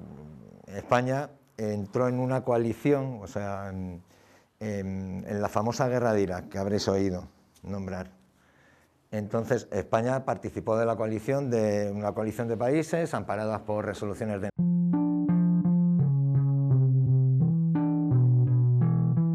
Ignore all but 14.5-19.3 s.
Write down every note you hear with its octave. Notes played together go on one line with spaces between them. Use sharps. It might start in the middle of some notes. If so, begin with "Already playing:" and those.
F3
D4
F3
F3
C#3
C#3
C3
C3
E3
D4
B2
B2
E3
E3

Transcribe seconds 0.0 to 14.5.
España entró en una coalición, o sea, en, en la famosa guerra de Irak, que habréis oído nombrar. Entonces, España participó de la coalición, de una coalición de países amparadas por resoluciones de